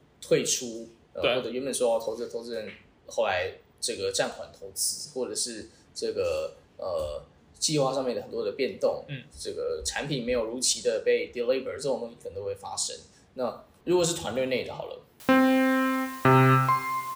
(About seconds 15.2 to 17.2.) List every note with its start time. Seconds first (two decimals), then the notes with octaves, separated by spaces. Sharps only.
15.29 C4
16.25 C3
16.69 C6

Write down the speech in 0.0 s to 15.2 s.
退出，呃，或者原本说要投资的投资人 后来这个暂缓投资，或者是这个呃计划上面的很多的变动，嗯，这个产品没有如期的被 deliver，这种东西可能都会发生。那如果是团队内的，好了。